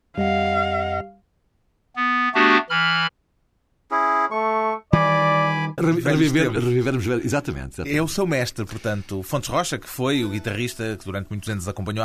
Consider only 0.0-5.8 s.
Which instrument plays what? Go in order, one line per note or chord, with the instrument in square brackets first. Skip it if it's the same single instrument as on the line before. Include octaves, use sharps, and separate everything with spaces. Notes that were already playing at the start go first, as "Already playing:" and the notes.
[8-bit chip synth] F2 D#5 F#5 [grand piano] G3 [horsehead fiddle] F5
[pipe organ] B3
A3 B3 D4 F#4 G4
E3 B5 F6
[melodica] C#4 E4 G#4
[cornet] A3 [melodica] C#6
[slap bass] D#3 E3 G3 [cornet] D5 [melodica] G#5 B5 D6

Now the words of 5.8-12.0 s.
reviver, revivermos. Exatamente. exatamente. É o seu mestre, portanto, Fontes Rocha, que foi o guitarrista que durante muitos anos acompanhou